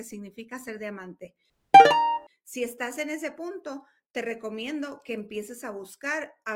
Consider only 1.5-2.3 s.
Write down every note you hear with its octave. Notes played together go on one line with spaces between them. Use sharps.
G5
A#4
D5
A#5